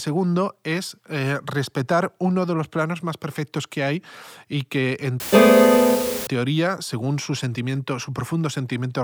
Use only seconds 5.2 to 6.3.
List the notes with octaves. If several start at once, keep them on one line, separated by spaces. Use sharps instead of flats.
A3 B3 G#4 A4 C5 D5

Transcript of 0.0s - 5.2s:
II es eh, respetar uno de los planos más perfectos que hay y que en